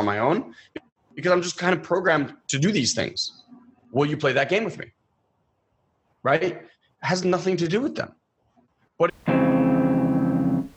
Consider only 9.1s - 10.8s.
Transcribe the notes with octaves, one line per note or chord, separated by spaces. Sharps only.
F2 C#3 E3 G#3 C4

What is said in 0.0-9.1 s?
on my own because I'm just kind of programmed to do these things. Will you play that game with me? Right? It has nothing to do with them. But